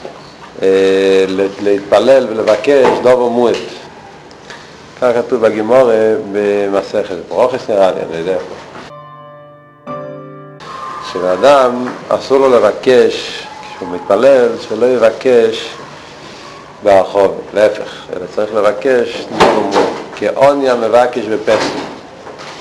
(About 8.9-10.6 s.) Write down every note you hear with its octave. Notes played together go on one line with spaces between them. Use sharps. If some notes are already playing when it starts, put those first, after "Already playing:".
Already playing: D3 D5 C6 D6
D3 G3 C4 D5 D6